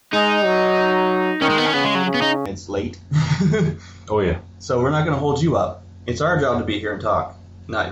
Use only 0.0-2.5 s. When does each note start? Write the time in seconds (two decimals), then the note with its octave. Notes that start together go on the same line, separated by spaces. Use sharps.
0.13 G#3 D#4
0.45 F#3
1.41 D#3 C#4
1.50 G#3
1.58 B3
1.66 C#4
1.73 C#3 B3
1.84 G#3
1.95 F#3
2.06 C#3
2.14 B3
2.22 D#4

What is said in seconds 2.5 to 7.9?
it's late. Oh yeah. so we're not going to hold you up. It's our job to be here and talk, not